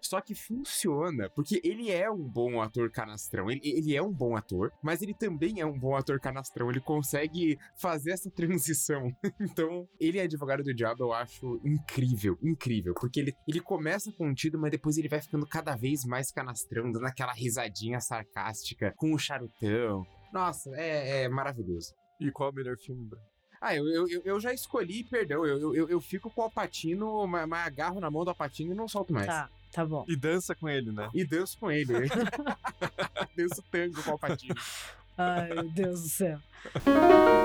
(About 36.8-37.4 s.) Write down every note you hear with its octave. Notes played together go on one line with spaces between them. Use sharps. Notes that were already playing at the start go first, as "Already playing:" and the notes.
C#4
D#4
F4
D#4 F#4
A#4